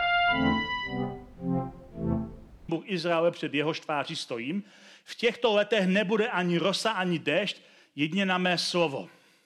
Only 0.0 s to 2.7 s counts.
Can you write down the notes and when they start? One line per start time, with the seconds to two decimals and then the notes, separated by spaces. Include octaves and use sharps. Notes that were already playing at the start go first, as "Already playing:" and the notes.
Already playing: F5
0.28 E2 D3 A3 C4 B5
0.84 C3 G3 B3
1.39 C3 F3 C4
1.93 E2 C3 E3 A3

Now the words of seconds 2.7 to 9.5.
Bůh Izraele před jeho tváří stojím, v těchto letech nebude ani rosa, ani déšť, jedně na mé slovo.